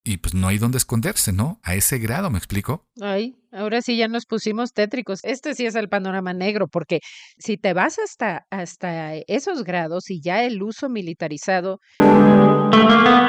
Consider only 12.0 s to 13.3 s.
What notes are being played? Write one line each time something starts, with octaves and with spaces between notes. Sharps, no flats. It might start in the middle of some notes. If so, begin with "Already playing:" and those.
Already playing: D3 G3 G#3 B3 D4 G4
A3
A#3
B3